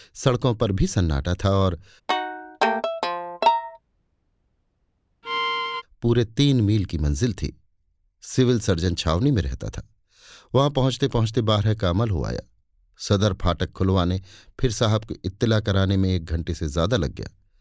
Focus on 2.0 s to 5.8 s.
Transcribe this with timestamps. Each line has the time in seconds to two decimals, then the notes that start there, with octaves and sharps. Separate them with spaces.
2.09 D#4 F#4
2.61 A3 A#3 G4
2.84 E5
3.03 F3
3.42 E5 A#5
5.25 A#4 C6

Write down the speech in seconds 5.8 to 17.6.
पूरे तीन मील की मंजिल थी। सिविल सर्जन छावनी में रहता था। वहाँ पहुँचते पहुँचते बारह का अमल हो आया। सदर फाटक खुलवाने, फिर साहब को इत्तला कराने में एक घंटे से ज़्यादा लग गया।